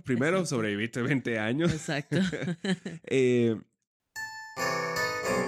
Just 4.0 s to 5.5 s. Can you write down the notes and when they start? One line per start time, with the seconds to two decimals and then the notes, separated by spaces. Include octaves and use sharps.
4.16 A5
4.57 C3 E3 A4 C#5
4.96 D#4 A4 B4 D#5 A5
5.23 B1 C3 G3 C#4 C5 D6